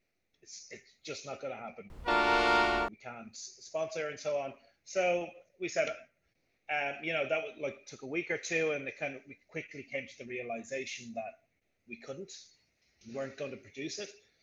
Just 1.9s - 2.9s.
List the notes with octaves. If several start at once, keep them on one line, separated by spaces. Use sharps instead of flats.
A3 A#3 D4 F4 F#4 A#4